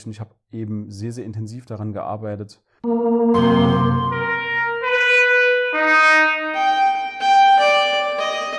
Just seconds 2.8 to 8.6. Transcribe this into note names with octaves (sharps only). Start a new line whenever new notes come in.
A#3
F#2 C3 C6
A#4
B4
D#4
G5
G5
D5
D#5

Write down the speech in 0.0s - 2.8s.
Und ich habe eben sehr, sehr intensiv daran gearbeitet,